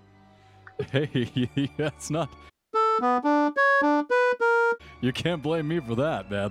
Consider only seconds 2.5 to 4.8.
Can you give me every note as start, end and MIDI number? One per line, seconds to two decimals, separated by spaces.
2.75 2.98 69
3.01 3.17 59
3.24 3.47 62
3.57 3.81 73
3.82 4.00 62
4.11 4.32 71
4.41 4.71 70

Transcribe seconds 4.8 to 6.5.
You can't blame me for that, man.